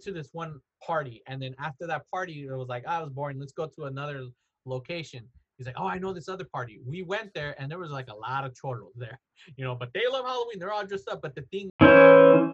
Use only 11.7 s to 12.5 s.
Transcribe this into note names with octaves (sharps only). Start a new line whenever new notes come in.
E3 C#4 C5